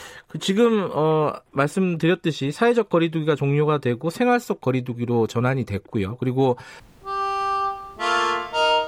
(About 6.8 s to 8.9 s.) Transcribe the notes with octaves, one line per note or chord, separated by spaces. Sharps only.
G4
A3 A#3 F4
D#4 A#4 A#5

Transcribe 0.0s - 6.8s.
그 지금 어 말씀드렸듯이 사회적 거리두기가 종료가 되고 생활 속 거리두기로 전환이 됐고요. 그리고